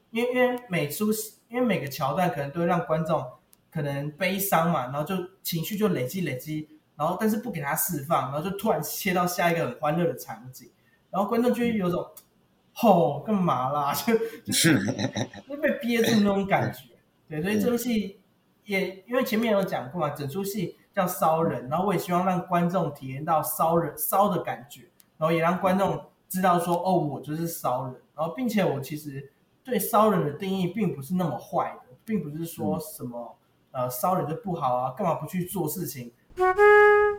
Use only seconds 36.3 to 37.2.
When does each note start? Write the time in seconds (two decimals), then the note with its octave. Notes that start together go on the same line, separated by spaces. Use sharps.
36.38 F#4
36.57 G#4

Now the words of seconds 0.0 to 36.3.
因为因为每出戏，因为每个桥段可能都会让观众可能悲伤嘛，然后就情绪就累积累积，然后但是不给他释放，然后就突然切到下一个很欢乐的场景，然后观众就有种“吼，干嘛啦？” 就就是就被憋住那种感觉。对，所以这部戏。也因为前面有讲过嘛，整出戏叫骚人，然后我也希望让观众体验到骚人骚的感觉，然后也让观众知道说，哦，我就是骚人，然后并且我其实对骚人的定义并不是那么坏的，并不是说什么呃骚人就不好啊，干嘛不去做事情，